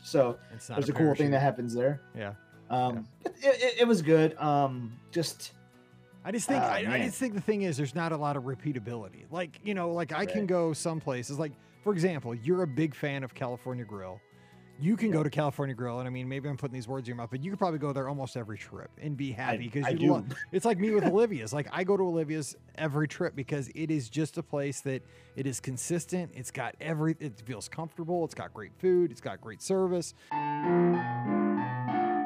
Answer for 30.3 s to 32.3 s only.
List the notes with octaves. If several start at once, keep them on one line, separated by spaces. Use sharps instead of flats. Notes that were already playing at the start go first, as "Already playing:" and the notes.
D3 A5
F3 B3 F4
B2 G#5
G#3 D4 F4
B2 A5
A3 D4 F4 F#5